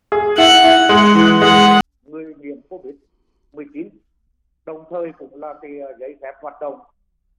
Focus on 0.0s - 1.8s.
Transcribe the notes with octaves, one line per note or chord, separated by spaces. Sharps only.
G#4
E4 F#5
E4
G#3 F#5
E3
G#3 F#5